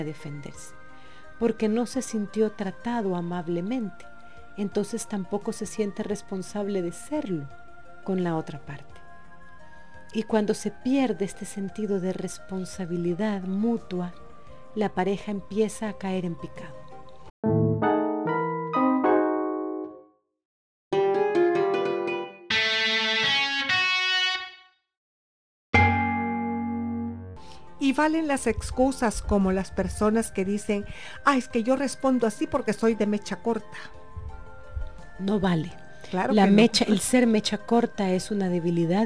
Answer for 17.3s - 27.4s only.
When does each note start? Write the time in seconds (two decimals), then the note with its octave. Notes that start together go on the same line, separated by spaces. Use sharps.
17.44 D#2 A2 A3
17.82 A3 D#4 G#4 F#5 A5
18.25 E3 A#4 B5
18.73 C4 D#4 D#5 B5 D#6
19.04 D#4 F#4 G#4 C5 C#6
20.93 G3
21.14 G#4
21.35 F4
21.55 G3
21.74 B4
21.85 B4
22.07 B4
22.51 A3
23.24 C#4
23.70 F#4
25.74 F#2 A#3 G5 G#5 C7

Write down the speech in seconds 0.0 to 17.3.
a defenderse, porque no se sintió tratado amablemente, entonces tampoco se siente responsable de serlo con la otra parte. Y cuando se pierde este sentido de responsabilidad mutua, la pareja empieza a caer en picado.